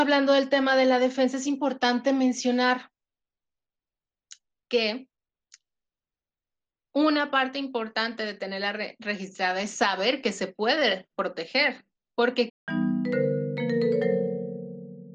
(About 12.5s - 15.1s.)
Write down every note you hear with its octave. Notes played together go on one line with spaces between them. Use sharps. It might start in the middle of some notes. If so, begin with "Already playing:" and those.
E3 G3 B3 D#4
B4
D3 A#4 C5
F3 A#3 B4
A#4
A4 B4
C#5
F#3 A#4 C5